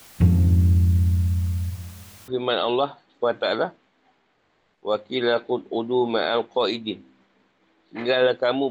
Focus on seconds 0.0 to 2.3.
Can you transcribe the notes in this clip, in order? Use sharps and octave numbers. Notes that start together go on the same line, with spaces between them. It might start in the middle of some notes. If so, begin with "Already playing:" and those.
F2 G#2 F3